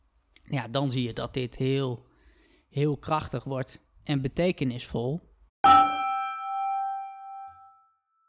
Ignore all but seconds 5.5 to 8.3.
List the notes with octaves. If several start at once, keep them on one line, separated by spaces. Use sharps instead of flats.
G5 E6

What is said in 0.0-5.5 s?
ja, dan zie je dat dit heel, heel krachtig wordt en betekenisvol